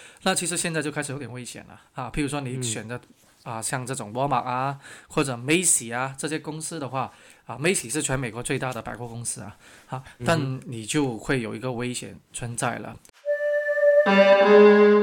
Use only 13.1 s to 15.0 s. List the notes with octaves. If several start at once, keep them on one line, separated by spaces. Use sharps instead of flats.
D5
G3
G#3